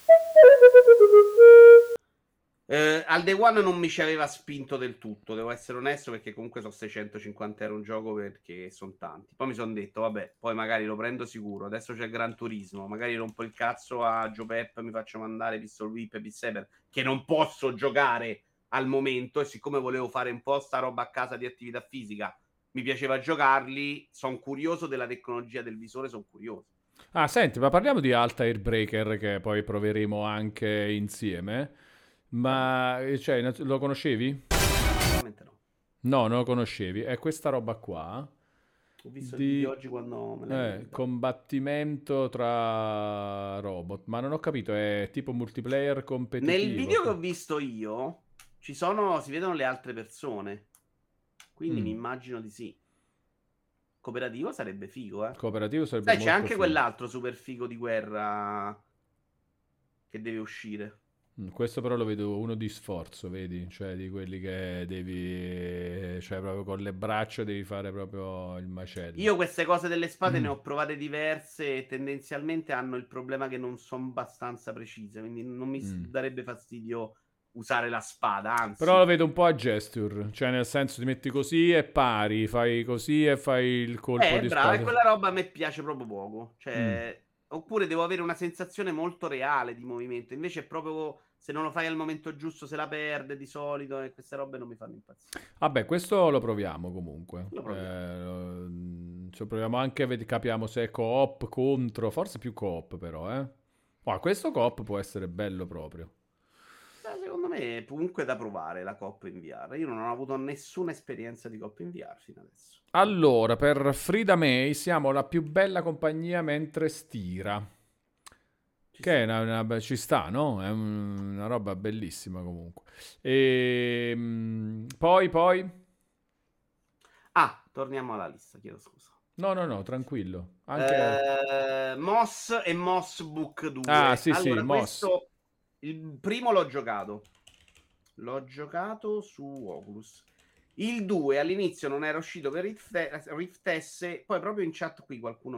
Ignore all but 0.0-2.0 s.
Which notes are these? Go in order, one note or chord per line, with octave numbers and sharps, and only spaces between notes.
E5
D#5
B4
C#5
B4
B4
A#4
G#4
G#4
A#4